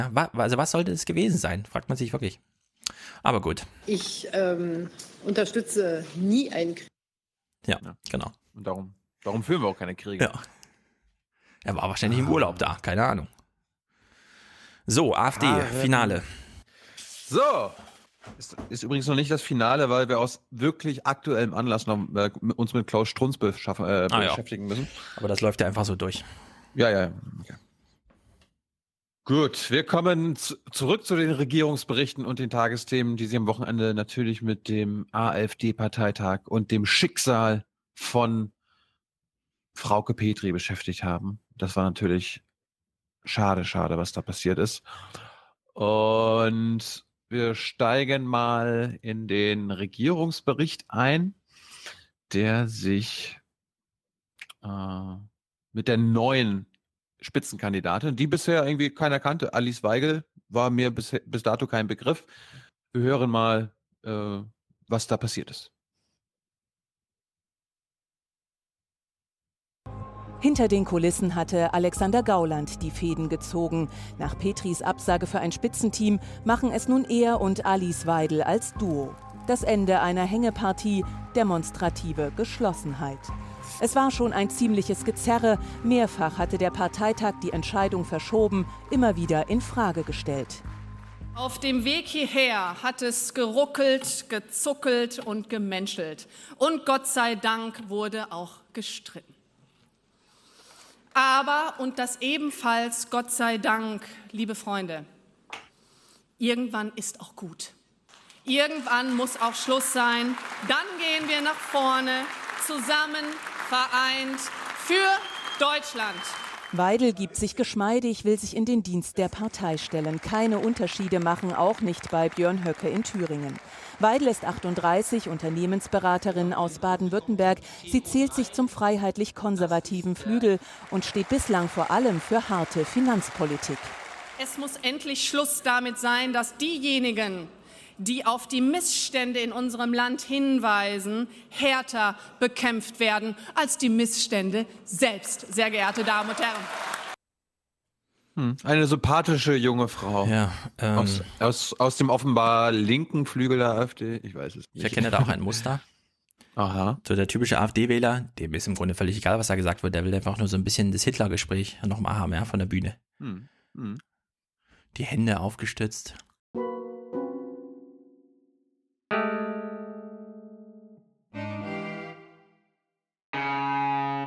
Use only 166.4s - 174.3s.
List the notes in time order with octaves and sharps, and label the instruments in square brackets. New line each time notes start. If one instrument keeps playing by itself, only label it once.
[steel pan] A#3 F#4 B4 B5
C4 C#4 F4 F#4 B4
[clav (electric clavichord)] G#3 A3 G4
[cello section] G#2 D4 D#4 [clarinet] G#3
[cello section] E3 G4 F5
[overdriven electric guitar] C#3